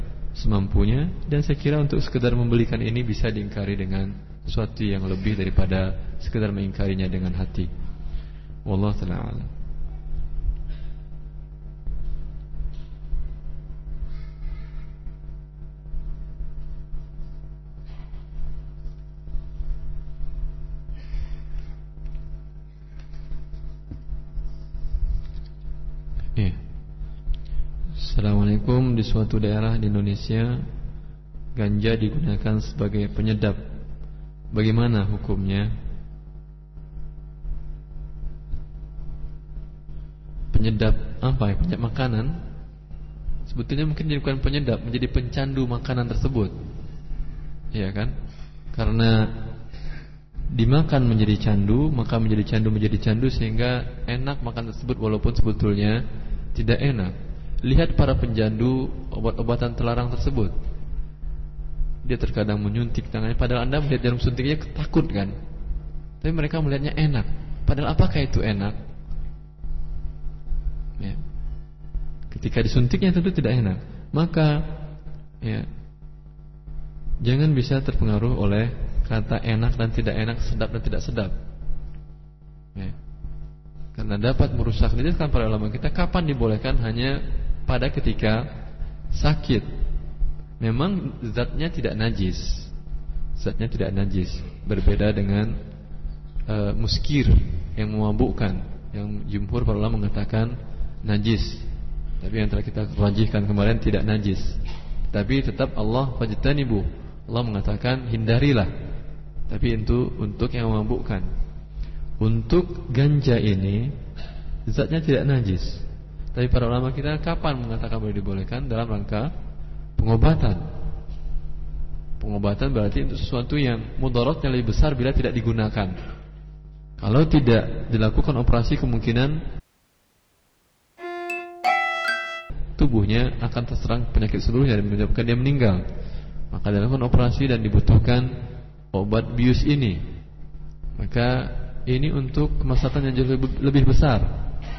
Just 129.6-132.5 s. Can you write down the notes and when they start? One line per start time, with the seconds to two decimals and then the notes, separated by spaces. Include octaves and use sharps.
130.99 F4
131.30 E7
131.64 E5 F#5 G5
132.05 F6 G6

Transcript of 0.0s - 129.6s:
semampunya dan saya kira untuk sekedar membelikan ini bisa diingkari dengan sesuatu yang lebih daripada sekedar mengingkarinya dengan hati. Wallahu taala Assalamualaikum Di suatu daerah di Indonesia Ganja digunakan sebagai penyedap Bagaimana hukumnya? Penyedap apa ya? Penyedap makanan Sebetulnya mungkin jadi bukan penyedap Menjadi pencandu makanan tersebut Iya kan? Karena Dimakan menjadi candu Maka menjadi candu menjadi candu Sehingga enak makan tersebut Walaupun sebetulnya tidak enak Lihat para penjandu obat-obatan terlarang tersebut. Dia terkadang menyuntik tangannya padahal Anda melihat jarum suntiknya takut kan? Tapi mereka melihatnya enak. Padahal apakah itu enak? Ya. Ketika disuntiknya tentu tidak enak. Maka ya jangan bisa terpengaruh oleh kata enak dan tidak enak, sedap dan tidak sedap. Ya. Karena dapat merusak. Kan para ulama kita kapan dibolehkan hanya pada ketika sakit. Memang zatnya tidak najis. Zatnya tidak najis. Berbeda dengan uh, muskir yang memabukkan. Yang jumhur para ulama mengatakan najis. Tapi yang telah kita rajihkan kemarin tidak najis. Tapi tetap Allah fajtanibu. Allah mengatakan hindarilah. Tapi itu untuk yang memabukkan. Untuk ganja ini zatnya tidak najis. Tapi para ulama kita kapan mengatakan boleh dibolehkan dalam rangka pengobatan. Pengobatan berarti itu sesuatu yang mudaratnya lebih besar bila tidak digunakan. Kalau tidak dilakukan operasi kemungkinan